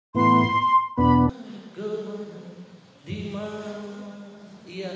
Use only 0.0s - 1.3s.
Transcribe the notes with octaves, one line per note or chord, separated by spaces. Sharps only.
A2 E3 B3 C6
E2 B2 B3 D4 B5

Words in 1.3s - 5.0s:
ke mana, di mana? Iya